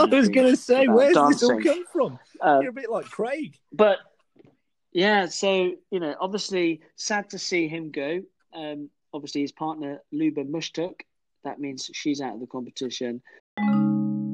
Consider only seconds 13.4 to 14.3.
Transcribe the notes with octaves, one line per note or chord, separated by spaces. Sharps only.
G#3
C#4
C#3
D#4